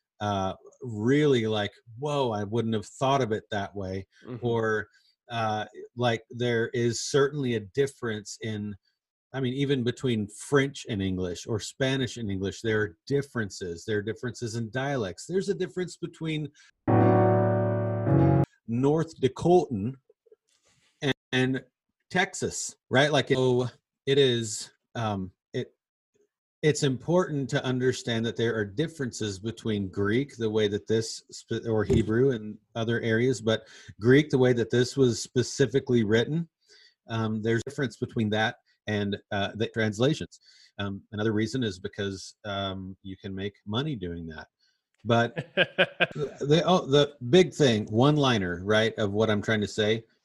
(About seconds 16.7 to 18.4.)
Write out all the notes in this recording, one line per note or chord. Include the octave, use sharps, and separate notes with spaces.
A2 F#3 B3 D4 F#4
F#2 C#3 E3